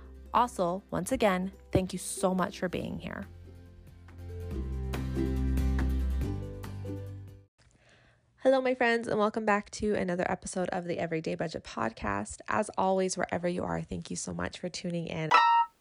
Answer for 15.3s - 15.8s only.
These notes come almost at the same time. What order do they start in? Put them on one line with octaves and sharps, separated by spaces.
B5 E6 A#5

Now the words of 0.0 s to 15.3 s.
Also, once again, thank you so much for being here. Hello, my friends, and welcome back to another episode of the Everyday Budget Podcast. As always, wherever you are, thank you so much for tuning in.